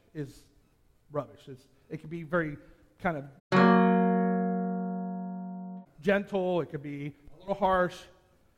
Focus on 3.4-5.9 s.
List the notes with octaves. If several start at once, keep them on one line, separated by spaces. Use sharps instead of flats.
F#3 A#3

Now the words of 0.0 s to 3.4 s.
is rubbish. It's, it can be very kind of